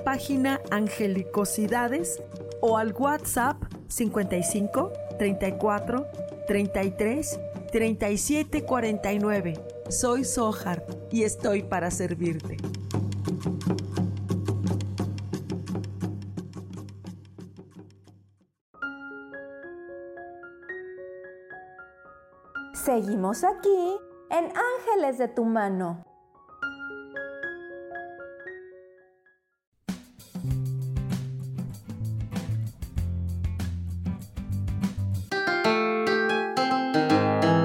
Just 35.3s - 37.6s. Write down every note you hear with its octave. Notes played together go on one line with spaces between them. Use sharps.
G4
F4
A3
G4
G#5
C4
C4
D#3
G#2
E3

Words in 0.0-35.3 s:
página Angelicosidades o al WhatsApp 55 34 33 3749. Soy Sohar y estoy para servirte. Seguimos aquí en Ángeles de tu mano.